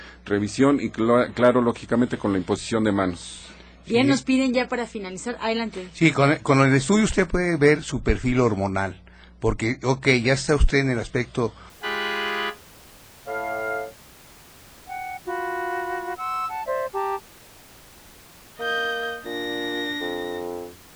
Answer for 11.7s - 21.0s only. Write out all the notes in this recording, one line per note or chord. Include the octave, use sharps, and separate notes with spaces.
G#3 F4 G4 G#4 B5 F#6
A2 F5
F#5 G5
F4 F#4 B5
F#5 C6 E6
F#5 A5
C5 D5 E5
G4 A5 A#5
A#3 D#5 G6
A#2 D4 A#6
F2